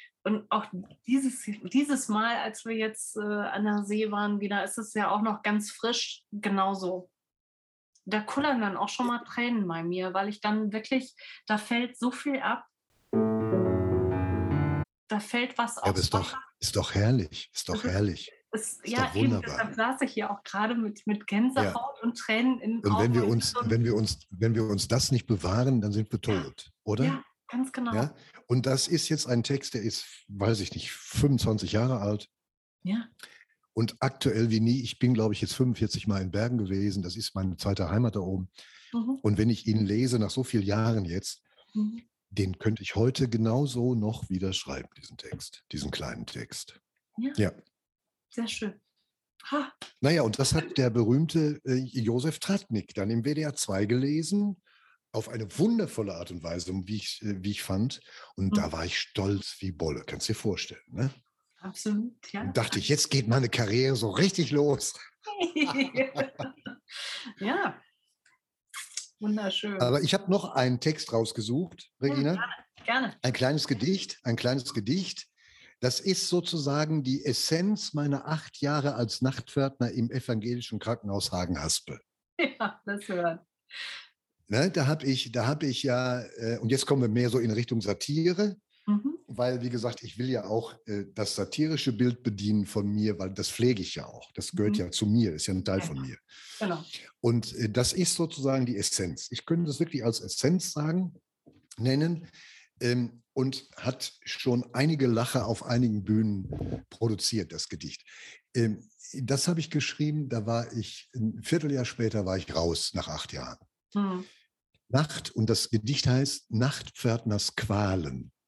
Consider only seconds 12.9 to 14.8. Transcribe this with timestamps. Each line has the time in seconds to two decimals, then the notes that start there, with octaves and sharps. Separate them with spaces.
13.13 A2 A3
13.40 A2
13.52 F#3
13.65 F#2
13.91 E2 F#4
14.11 F#2
14.31 A2
14.51 D3